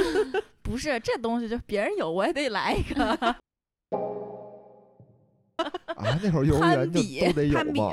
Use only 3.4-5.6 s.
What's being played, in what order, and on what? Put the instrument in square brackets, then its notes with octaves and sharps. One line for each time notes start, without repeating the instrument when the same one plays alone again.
[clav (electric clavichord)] B1 G#3 C4 G4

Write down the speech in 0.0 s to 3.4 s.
不是这东西，就别人有我也得来一个。